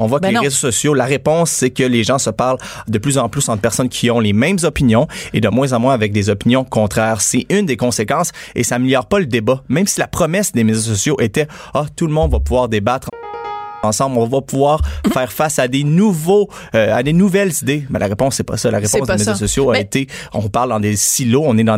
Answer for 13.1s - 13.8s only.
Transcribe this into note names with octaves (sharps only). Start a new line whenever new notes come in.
A#4
G#4
A#4
G#4